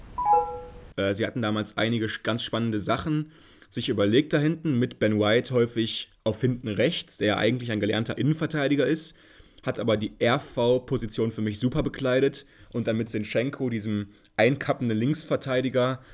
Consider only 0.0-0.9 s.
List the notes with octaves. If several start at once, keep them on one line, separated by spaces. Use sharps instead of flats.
B5
G#5
B4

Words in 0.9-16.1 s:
Äh, sie hatten damals einige ganz spannende Sachen sich überlegt da hinten, mit Ben White häufig auf hinten rechts, der ja eigentlich ein gelernter Innenverteidiger ist, hat aber die RV-Position für mich super bekleidet und dann mit Sinchenko, diesem einkappenden Linksverteidiger,